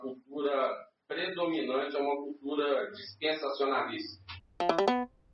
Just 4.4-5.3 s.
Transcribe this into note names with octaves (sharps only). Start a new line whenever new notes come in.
F3
E3
G3
B3